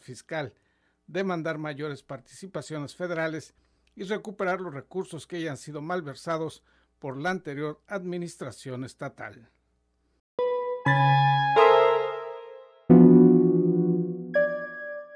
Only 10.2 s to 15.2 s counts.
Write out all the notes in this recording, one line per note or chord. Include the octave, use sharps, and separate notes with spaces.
B4
C#3 G#5 B5 A6
A4 A#4 C5 E5 C6 D#6
E3 F3 B3 D4 F4 F#4
D5 G#6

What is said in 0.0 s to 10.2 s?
fiscal, demandar mayores participaciones federales y recuperar los recursos que hayan sido malversados por la anterior administración estatal.